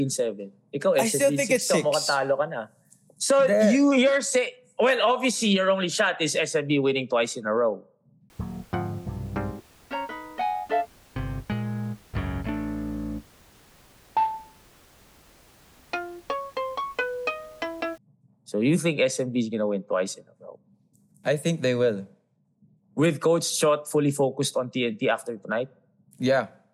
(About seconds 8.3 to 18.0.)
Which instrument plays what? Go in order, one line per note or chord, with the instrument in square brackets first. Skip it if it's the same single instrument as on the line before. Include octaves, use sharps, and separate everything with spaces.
[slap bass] D#1 F#3 A#3
[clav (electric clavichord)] F2 F3 F#5 [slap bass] G#2 D3
[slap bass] B1 G2 C3
[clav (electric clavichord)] G#2 G3 C4
[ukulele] C#4 C5 C#5 A#5
D#4 B4
D#5 F#5 G#5
D4 A4 E5 F5
[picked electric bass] G1 C3
A#2 G#3
G#1 C#2 F#2 C#3
A1 A3 D4
[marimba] A5
[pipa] F4
C#5
C5
C#6
B4
D#5
E4
E4